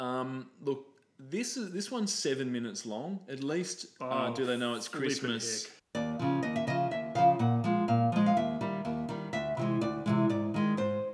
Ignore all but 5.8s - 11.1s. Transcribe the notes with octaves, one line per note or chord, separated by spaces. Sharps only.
D#2 D5
C#3 F3
D#2 D#5
E5
C#3 F3 D#5
D#2 E5
C#3 F3 F5
A#2 F#5
F3 G#3
A#2 F5
F3 G#3
F5
D#2 E5
D#3 G3
D#2
D#3 G3
D2 E5
C3 E3 G#3
D2 D5
C3 E3 G#3
G#2 D5
D#3 G#3
G#2 C5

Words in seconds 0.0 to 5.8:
Um, look, this is this one's seven minutes long. At least, uh, Oh, do they know it's Christmas?